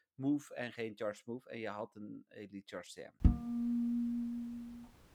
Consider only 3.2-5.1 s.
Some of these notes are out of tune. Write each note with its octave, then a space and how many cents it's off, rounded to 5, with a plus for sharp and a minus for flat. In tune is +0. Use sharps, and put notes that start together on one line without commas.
A#3 +30